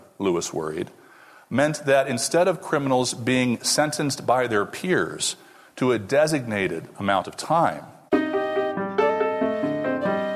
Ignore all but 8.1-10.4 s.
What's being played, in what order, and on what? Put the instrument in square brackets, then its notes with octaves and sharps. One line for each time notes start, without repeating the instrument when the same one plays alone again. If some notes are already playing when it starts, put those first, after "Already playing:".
[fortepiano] D#4 [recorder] D#5
[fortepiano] G4
G4
G3
[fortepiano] A4 [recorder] D5
[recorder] D#5
[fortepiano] A4
A3
D3
C4
[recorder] D5
[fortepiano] G3 [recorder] D#5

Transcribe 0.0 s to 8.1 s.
Lewis worried, meant that instead of criminals being sentenced by their peers to a designated amount of time